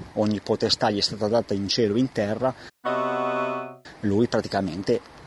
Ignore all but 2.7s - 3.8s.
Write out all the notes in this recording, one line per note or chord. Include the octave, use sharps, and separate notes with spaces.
C3 B3 F#4 C#5 D#5 E5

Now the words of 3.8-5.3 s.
lui praticamente